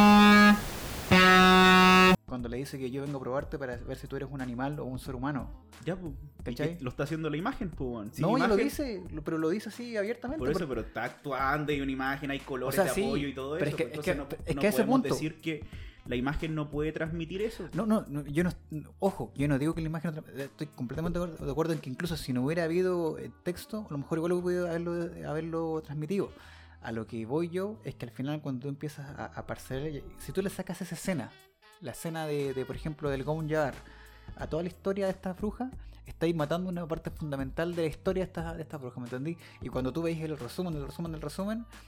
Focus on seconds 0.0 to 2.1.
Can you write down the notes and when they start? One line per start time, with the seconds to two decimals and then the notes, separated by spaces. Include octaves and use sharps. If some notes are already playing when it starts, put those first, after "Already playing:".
Already playing: G#3
1.12 F#3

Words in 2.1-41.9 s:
Cuando le dice que yo vengo a probarte para ver si tú eres un animal o un ser humano. Ya, pues. ¿Y ¿Cachai? qué- Lo está haciendo la imagen, pues. no, ella lo imagen, dice, lo- pero lo dice así abiertamente. Por eso, porque- pero está actuando, hay una imagen, hay colores O sea, de sí, apoyo y todo pero eso. es que- pues, es que- entonces no, es no que a ese podemos punto- decir que la imagen no puede transmitir eso. No, no, no, yo no, ojo, yo no digo que la imagen, no estoy completamente de acuerdo- en que incluso si no hubiera habido eh, texto, a lo mejor igual hubiera haberlo, haberlo transmitido. A lo que voy yo es que al final cuando tú empiezas a, a parcelar, si tú le sacas esa escena, la escena de, de, por ejemplo, del Gone Jar, a toda la historia de estas brujas, estáis matando una parte fundamental de la historia de estas de estas brujas, ¿me entendí? Y cuando tú veis el resumen, el resumen del resumen,